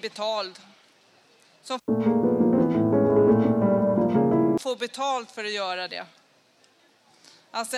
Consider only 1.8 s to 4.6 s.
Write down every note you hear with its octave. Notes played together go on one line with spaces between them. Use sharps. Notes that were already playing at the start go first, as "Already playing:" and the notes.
A#2 A3
G#3 A#3
F3 B3
F3 A#3
C4
E3 B3
A2
G#3 C#4
G#3
A2
G#3
A#2 A3
A#2
G3
G3
F3 A#3
C#3 A#3
C#3 E4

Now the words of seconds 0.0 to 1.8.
betald, som